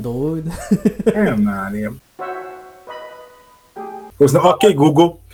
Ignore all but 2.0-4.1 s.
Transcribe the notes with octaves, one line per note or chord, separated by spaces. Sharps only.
F#4 C5 C#5 E5 F#5
B4 D#5 B5
A3 G4 G#4 G5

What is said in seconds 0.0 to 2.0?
É doido. é, Maria.